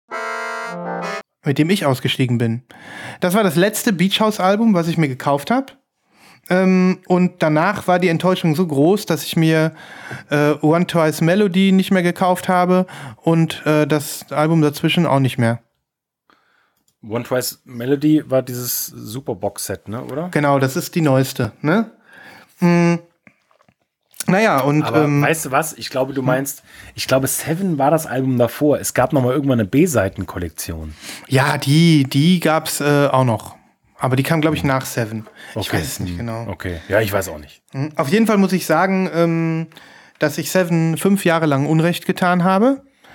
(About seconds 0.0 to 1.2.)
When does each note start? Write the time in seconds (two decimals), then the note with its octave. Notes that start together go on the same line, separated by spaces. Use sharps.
0.11 A#3 A4 C5 E5 B5
0.66 F3
0.84 A#3 D4 G4
1.01 G3 G#3 E5 C#6 D#6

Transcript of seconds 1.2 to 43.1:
mit dem ich ausgestiegen bin. Das war das letzte Beach House Album, was ich mir gekauft habe. Ähm, und danach war die Enttäuschung so groß, dass ich mir äh, One Twice Melody nicht mehr gekauft habe und äh, das Album dazwischen auch nicht mehr. One Twice Melody war dieses Superbox-Set, ne, oder? Genau, das ist die neueste, ne? Hm. Naja, und. Aber ähm, weißt du was? Ich glaube, du hm? meinst, ich glaube, Seven war das Album davor. Es gab noch mal irgendwann eine B-Seiten-Kollektion. Ja, die, die gab's äh, auch noch. Aber die kam, glaube ich, nach Seven. Okay. Ich weiß es nicht genau. Okay, ja, ich weiß auch nicht. Hm. Auf jeden Fall muss ich sagen, ähm, dass ich Seven fünf Jahre lang Unrecht getan habe